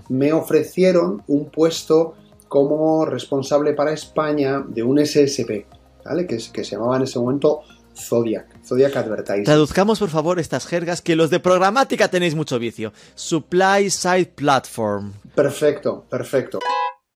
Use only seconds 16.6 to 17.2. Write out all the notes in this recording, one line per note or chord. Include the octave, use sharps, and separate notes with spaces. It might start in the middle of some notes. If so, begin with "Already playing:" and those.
B4 C5 G#5